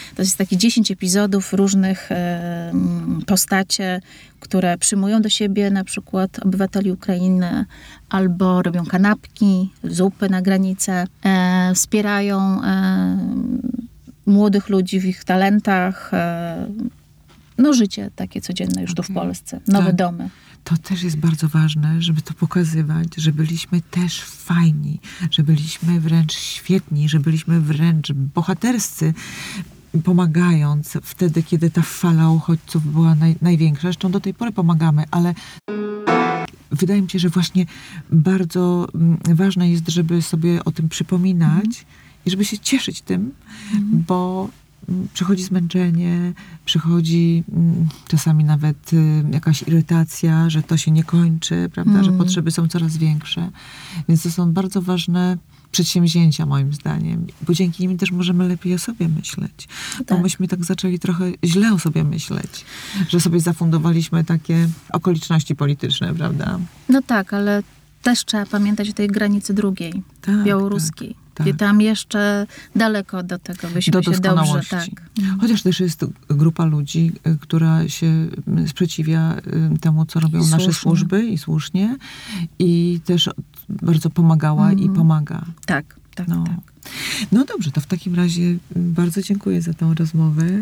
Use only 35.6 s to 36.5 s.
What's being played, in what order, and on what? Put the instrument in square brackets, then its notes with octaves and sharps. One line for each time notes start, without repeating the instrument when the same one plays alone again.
[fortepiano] G#3
E3 F3 B3 F4 F#4 A4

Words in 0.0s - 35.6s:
To jest takie 10 epizodów różnych postacie, które przyjmują do siebie na przykład obywateli Ukrainy albo robią kanapki, zupy na granicę, e, wspierają e, młodych ludzi w ich talentach. E, no życie takie codzienne już tu w Polsce. Nowe Tak. domy. To też jest bardzo ważne, żeby to pokazywać, że byliśmy też fajni, że byliśmy wręcz świetni, że byliśmy wręcz bohaterscy, pomagając wtedy, kiedy ta fala uchodźców była naj, największa. Zresztą do tej pory pomagamy, ale